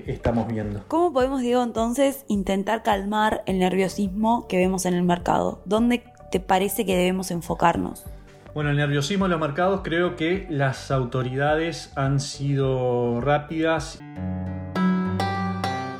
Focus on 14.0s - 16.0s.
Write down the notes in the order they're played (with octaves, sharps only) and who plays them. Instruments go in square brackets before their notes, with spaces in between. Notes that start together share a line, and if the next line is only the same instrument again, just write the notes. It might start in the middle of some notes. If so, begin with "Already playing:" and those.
Already playing: [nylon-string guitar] D3
F#2
D3
[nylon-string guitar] F#3 [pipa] E4
[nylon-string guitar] G2
[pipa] G4
[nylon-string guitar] F#3
[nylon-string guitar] C3 [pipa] G4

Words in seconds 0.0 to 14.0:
estamos viendo. ¿Cómo podemos, Diego, entonces intentar calmar el nerviosismo que vemos en el mercado? ¿Dónde te parece que debemos enfocarnos? Bueno, el nerviosismo en los mercados creo que las autoridades han sido rápidas